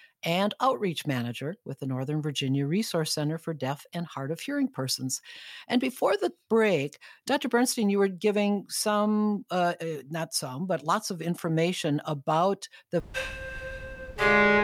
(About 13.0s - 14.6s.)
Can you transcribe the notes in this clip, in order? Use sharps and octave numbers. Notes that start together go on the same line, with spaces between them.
C5
D3 G#3 F4 G4